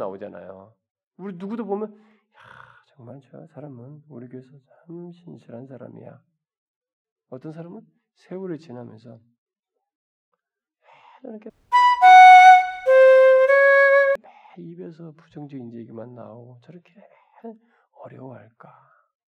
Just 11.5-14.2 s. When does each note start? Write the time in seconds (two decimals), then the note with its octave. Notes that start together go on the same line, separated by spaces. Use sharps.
11.72 B5
12.01 F#5
12.86 C5
13.47 C#5